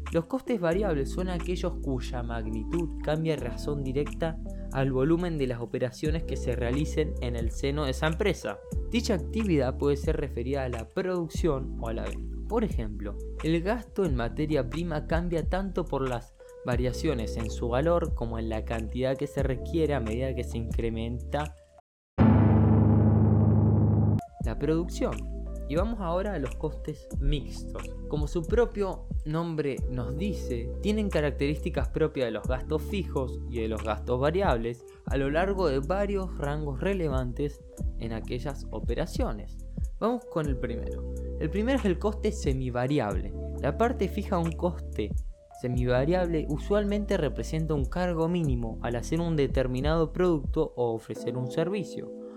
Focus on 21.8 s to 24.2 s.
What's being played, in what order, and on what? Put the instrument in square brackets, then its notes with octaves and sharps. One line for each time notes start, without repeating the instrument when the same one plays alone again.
[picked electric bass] D#2 G#2 B2 A3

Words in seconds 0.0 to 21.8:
Los costes variables son aquellos cuya magnitud cambia en razón directa al volumen de las operaciones que se realicen en el seno de esa empresa. Dicha actividad puede ser referida a la producción o a la venta. Por ejemplo, el gasto en materia prima cambia tanto por las variaciones en su valor como en la cantidad que se requiere a medida que se incrementa